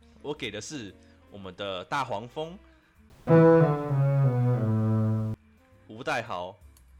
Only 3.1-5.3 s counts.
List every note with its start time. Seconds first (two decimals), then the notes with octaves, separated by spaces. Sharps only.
3.28 E3
3.60 D3
3.93 C#3
4.24 B2
4.56 A2